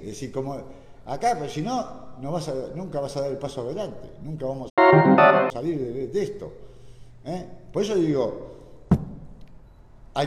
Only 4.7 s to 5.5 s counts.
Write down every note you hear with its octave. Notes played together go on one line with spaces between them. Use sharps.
E4 F#4 C#5 F5 A#5 C6
D#3 F4 G4
G3 C4
C#5 D5 E5 F#5 A5 D#6
C5